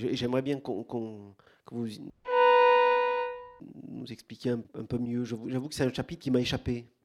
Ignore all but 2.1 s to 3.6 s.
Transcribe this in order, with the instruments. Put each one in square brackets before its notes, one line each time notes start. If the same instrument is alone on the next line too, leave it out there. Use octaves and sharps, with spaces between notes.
[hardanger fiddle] B4 A#5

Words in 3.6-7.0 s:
nous expliquiez un, peu mieux. J'avoue que c'est un chapitre qui m'a échappé.